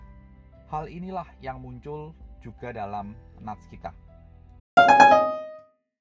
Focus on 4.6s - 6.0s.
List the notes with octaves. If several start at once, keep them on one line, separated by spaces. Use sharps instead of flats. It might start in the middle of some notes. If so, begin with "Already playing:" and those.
F5
G#5
G#5
D#5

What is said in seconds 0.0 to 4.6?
Hal inilah yang muncul juga dalam nats kita.